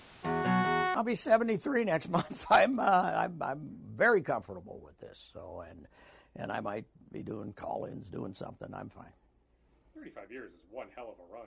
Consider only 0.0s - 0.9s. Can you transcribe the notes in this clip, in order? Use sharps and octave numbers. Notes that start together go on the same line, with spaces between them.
E2 F#4
B2 F#3
E2